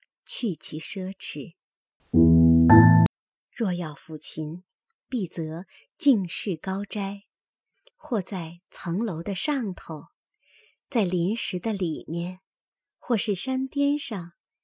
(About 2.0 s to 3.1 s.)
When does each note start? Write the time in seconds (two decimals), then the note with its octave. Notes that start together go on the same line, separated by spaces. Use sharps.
2.13 E2 E3
2.69 A2 E3 A5 A6